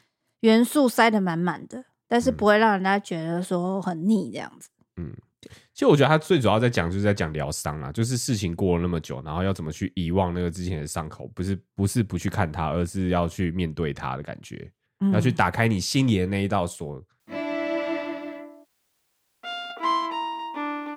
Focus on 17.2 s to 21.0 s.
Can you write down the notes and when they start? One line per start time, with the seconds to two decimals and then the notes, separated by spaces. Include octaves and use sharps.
17.31 D4 E4
19.45 F5
19.79 E4 C6
20.12 A#5
20.55 D4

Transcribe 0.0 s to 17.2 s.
元素塞得满满的，但是不会让人家觉得说很腻这样子。嗯。其实我觉得他最主要在讲，就是在讲疗伤啊，就是事情过了那么久，然后要怎么去遗忘那个之前的伤口，不是不是不去看它，而是要去面对它的感觉，嗯、要去打开你心里的那一道锁，